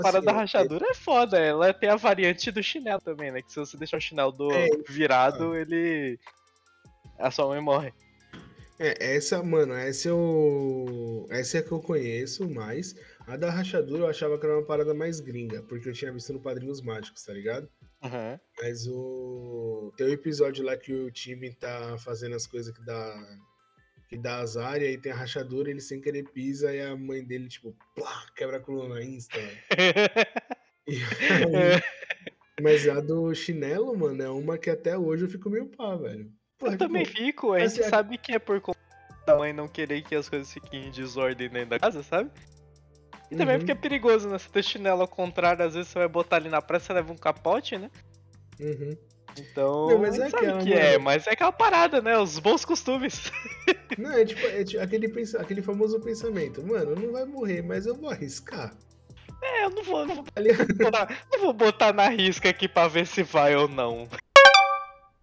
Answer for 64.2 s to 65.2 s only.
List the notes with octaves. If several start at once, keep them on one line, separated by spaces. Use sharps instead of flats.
C#5
G5
D6